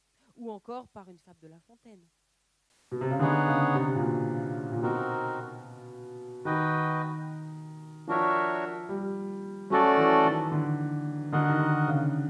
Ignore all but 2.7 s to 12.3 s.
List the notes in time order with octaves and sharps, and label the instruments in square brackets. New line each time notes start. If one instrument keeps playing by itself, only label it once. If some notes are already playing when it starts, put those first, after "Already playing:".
[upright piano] B2
C3
C#3
[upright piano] D3 [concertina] B3 D#4 G#4 C#5 F#5
[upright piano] C#3
C3
A#2
B2
A#2
[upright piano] B2 [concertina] C4 D#4 F#4 A#4
[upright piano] D#3 [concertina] F#4 B4 D#5 G5
[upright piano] F3 [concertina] D4 F#4 A#4 C#5 E5
[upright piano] G3
[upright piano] F#3 [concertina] A3 C#4 F#4 A4 D5
[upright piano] E3
D#3
D3
[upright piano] D3 [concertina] F#4 A#4 D#5 F#5
[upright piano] D#3
D3
C#3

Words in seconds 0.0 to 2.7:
ou encore par une fable de La Fontaine.